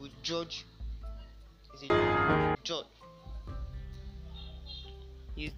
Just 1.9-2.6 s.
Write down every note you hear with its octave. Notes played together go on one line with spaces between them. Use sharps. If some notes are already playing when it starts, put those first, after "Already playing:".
Already playing: G#1 F#2 F3 D#4 F4 G#4
D#2 D#3